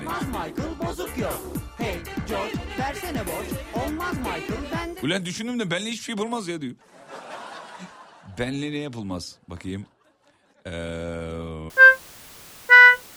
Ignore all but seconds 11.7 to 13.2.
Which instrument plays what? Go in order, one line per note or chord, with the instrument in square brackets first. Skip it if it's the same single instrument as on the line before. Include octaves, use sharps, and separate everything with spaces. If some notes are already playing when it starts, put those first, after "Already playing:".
[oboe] C5
B4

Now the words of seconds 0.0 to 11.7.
Olmaz Michael bozuk yok. Hey George versene borç. Olmaz Michael bende. Ulan düşündüm de benle hiçbir şey yapılmaz ya diyor. Benle ne yapılmaz bakayım. Ee,